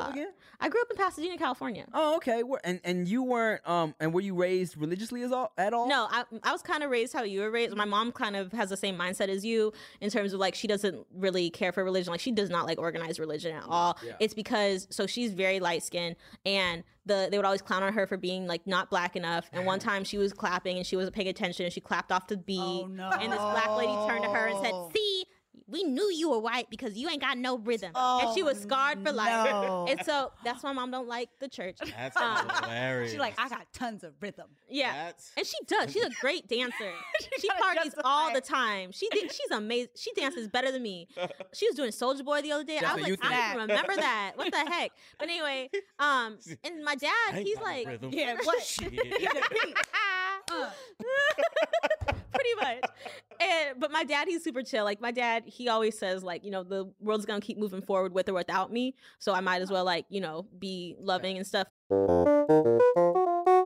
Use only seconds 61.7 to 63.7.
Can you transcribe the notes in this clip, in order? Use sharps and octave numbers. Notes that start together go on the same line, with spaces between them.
G2
F2
D4
D#3
A#2
B4
F3
F#4
F4
F#4